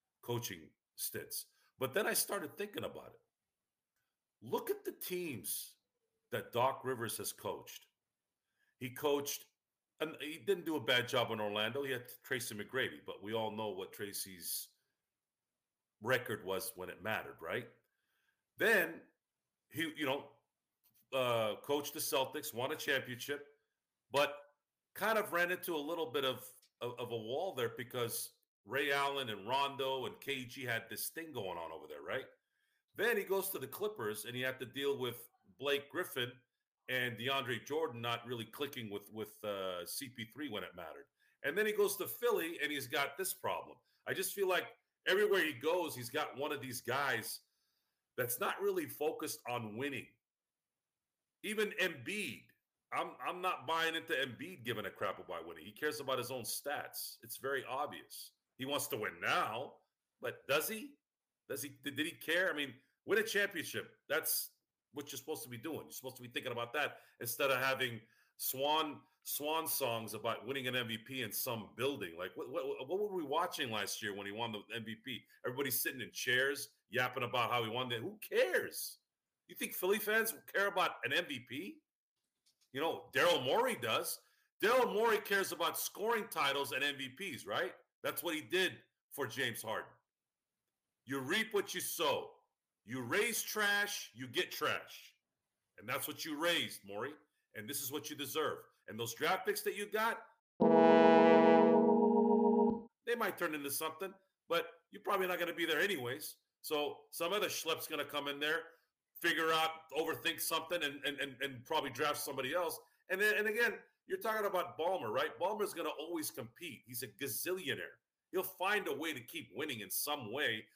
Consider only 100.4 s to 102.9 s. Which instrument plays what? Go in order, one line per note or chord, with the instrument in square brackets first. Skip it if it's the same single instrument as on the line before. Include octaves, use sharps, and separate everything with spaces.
[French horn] E3 [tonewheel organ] G#3 A#3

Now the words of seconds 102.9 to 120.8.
they might turn into something, but you're probably not going to be there anyways. So some other schlepp's going to come in there, figure out, overthink something, and, and, and, and probably draft somebody else. And then, and again, you're talking about Ballmer, right? Ballmer's going to always compete. He's a gazillionaire. He'll find a way to keep winning in some way.